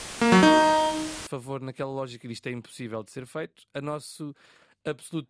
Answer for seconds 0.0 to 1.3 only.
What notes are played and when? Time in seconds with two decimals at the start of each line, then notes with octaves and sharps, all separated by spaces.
0.21 A#3
0.32 F#3
0.43 D#4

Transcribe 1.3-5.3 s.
favor naquela lógica de isto é impossível de ser feito, a nosso absoluto